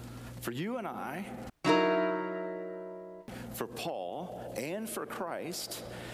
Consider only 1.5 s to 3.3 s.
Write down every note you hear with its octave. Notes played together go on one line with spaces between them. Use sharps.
F#3 D#4 E4 A#4